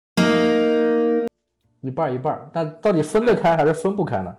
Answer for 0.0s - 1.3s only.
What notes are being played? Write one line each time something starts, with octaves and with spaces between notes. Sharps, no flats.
A#3 D#4